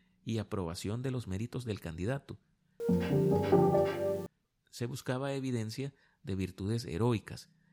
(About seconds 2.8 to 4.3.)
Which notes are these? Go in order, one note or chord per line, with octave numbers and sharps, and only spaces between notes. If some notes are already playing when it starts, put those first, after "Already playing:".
Already playing: A#4
F2
D3 G3
G2 G#4
D3 F3 G4
D5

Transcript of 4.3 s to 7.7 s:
Se buscaba evidencia de virtudes heroicas,